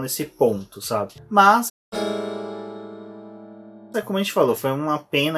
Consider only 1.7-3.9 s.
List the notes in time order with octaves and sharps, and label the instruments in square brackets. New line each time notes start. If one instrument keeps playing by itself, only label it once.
[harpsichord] A2 G3 G#3 A#3 E4 G#4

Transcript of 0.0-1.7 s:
nesse ponto, sabe? Mas,